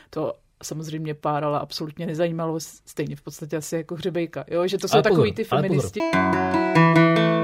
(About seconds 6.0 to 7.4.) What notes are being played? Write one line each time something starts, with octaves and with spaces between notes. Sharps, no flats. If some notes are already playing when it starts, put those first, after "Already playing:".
Already playing: E4
F#2
F#3
E4
E3
E3
A3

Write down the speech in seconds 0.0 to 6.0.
To samozřejmě Párala absolutně nezajímalo, stejně v podstatě asi jako hřebejka. Jo? Že to jsou ale takový ty feministi.